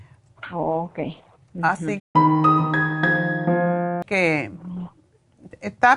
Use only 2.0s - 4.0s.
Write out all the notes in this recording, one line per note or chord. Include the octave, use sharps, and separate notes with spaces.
D#3 B5
D#6
D#3
G#6
F3 G#6
F3